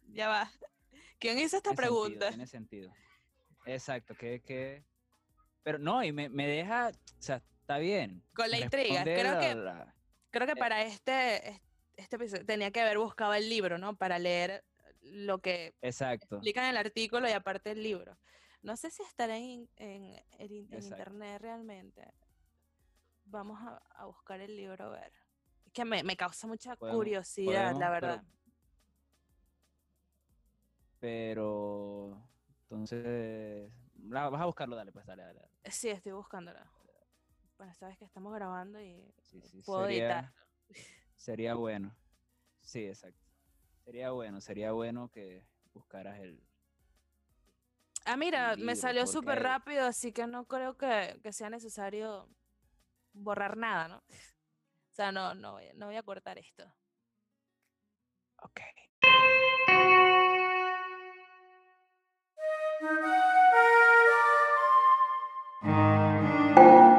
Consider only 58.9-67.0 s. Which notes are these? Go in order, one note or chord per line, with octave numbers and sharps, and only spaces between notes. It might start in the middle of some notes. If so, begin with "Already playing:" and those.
C5
F#4
D#5
D#4
F#5
A#4
D5
C6
G#2 D#3
D#3 D4
A#3 F4 C5 G5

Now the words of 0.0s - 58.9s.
Ya va. ¿Quién hizo esta pregunta? tiene sentido. Exacto, que, que... Pero no, y me, me deja, o sea, está bien. Con la intriga, creo que, creo que eh para este, este episodio tenía que haber buscado el libro, ¿no? Para leer lo que Exacto. explica en el artículo y aparte el libro. No sé si estará en, en, internet realmente. Vamos a, buscar el libro a ver. Es que me, causa mucha curiosidad, la verdad. Pero, entonces, vas a buscarlo, dale, pues dale, dale. Sí, estoy buscándolo. Bueno, sabes que estamos grabando y puedo editar. Sería bueno. Sí, exacto. Sería bueno, sería bueno que buscaras el, Ah, mira, me salió súper rápido, así que no creo que, sea necesario borrar nada, ¿no? O sea, no, no, no voy a cortar esto. Ok,